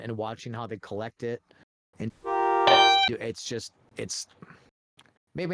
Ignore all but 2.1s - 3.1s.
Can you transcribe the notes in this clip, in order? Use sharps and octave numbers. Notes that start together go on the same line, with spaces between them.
F4 G4 A#4
G5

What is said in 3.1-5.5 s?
do it's just it's maybe